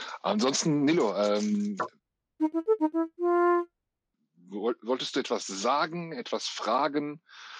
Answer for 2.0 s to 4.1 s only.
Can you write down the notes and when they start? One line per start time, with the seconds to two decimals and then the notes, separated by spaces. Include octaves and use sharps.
2.40 D#4
2.54 E4
2.67 A4
2.80 D#4
2.94 E4
3.20 F4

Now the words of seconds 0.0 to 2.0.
Ansonsten, Nilo, ähm,